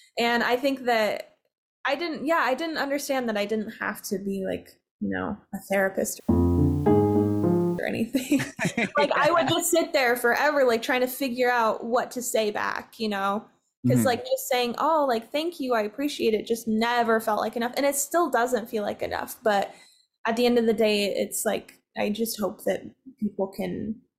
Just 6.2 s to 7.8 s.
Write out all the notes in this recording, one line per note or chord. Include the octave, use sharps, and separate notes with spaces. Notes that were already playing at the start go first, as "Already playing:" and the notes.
F2
D3
G#2 G#4
G#2
F3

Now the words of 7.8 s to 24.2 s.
or anything. like I would just sit there forever, like trying to figure out what to say back. You know, because Mhm. like just saying, "Oh, like thank you, I appreciate it," just never felt like enough, and it still doesn't feel like enough. But at the end of the day, it's like I just hope that people can